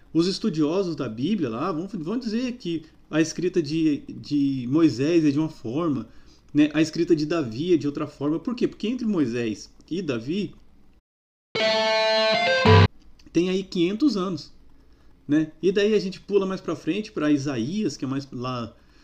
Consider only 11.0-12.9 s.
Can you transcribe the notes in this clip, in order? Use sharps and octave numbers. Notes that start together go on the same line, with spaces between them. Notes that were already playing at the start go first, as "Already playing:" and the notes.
A4 E5
F5
C5
G2 E3 A#3 A4 B5